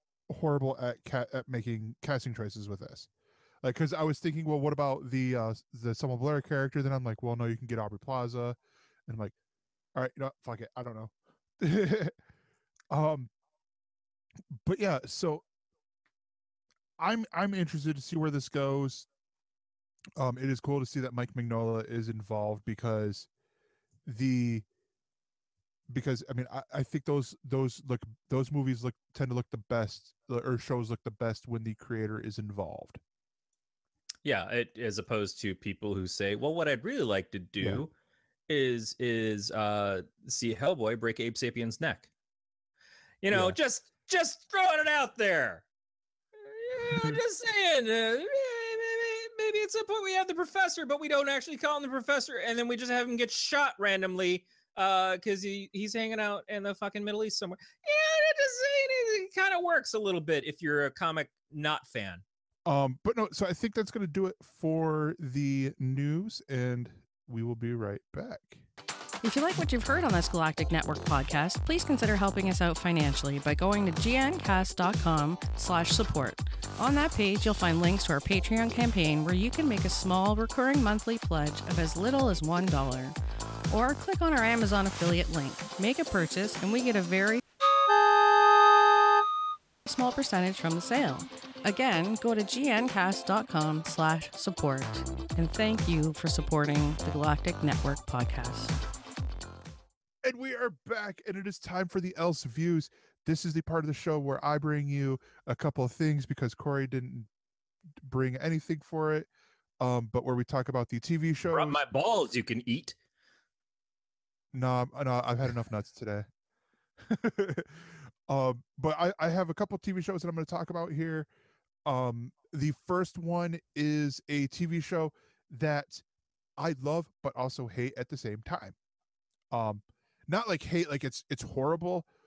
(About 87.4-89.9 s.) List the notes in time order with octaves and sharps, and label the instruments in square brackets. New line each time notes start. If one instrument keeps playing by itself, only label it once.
[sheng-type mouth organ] C#5 [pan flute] D#6
[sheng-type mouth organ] G#4 A5 G6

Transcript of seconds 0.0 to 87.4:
horrible at cat at making casting choices with this. Like, because I was thinking, well, what about the uh the Selma Blair character? Then I'm like, well, no, you can get Aubrey Plaza, and I'm like, all right, you know, fuck it, I don't know. um, but yeah, so I'm I'm interested to see where this goes. Um, it is cool to see that Mike Mignola is involved because the because I mean I, I think those those look those movies look tend to look the best or shows look the best when the creator is involved. Yeah, it, as opposed to people who say, "Well, what I'd really like to do is is uh, see Hellboy break Abe Sapien's neck." You know, Yeah. just just throwing it out there. Know, just saying. Uh, maybe, at some point we have the professor, but we don't actually call him the professor, and then we just have him get shot randomly because he he's hanging out in the fucking Middle East somewhere. Yeah, that just saying it, kind of works a little bit if you're a comic not fan. Um, but no, so I think that's going to do it for the news, and we will be right back. If you like what you've heard on this Galactic Netcast podcast, please consider helping us out financially by going to gncast.com slash support. On that page, you'll find links to our Patreon campaign where you can make a small recurring monthly pledge of as little as $1. Or click on our Amazon affiliate link, make a purchase, and we get a very